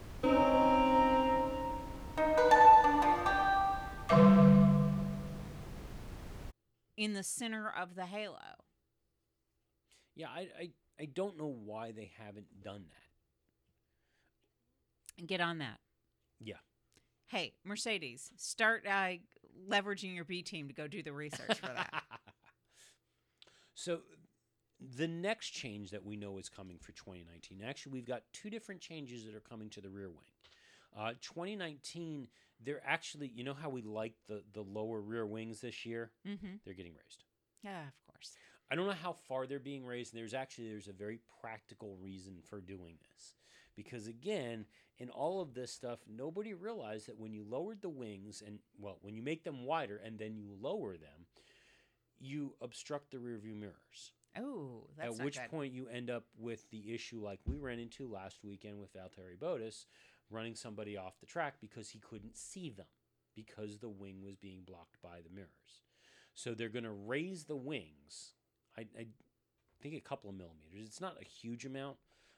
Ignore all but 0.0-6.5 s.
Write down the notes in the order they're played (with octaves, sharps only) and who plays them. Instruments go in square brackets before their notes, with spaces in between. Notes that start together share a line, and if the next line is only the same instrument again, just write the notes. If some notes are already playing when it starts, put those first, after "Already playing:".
[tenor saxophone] C4 [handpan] C#4 D#4 [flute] A#5
[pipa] D#4
B4
A5
D4
F3
G4
[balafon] D3 E3 G3 B4 E5 D6